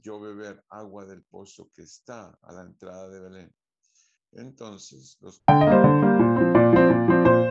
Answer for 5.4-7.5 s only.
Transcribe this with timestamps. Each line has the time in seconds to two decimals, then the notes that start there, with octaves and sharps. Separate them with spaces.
5.48 D3 G5
5.61 D#5
5.67 G3 A#3 C5
5.84 D3
6.02 G3 A#3
6.19 A#2
6.36 F3 C4
6.55 A#2 D5
6.73 F3 C4
6.90 A#2
7.08 F3 C4
7.25 A#2 C5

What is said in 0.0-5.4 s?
yo beber agua del pozo que está a la entrada de Belén. Entonces los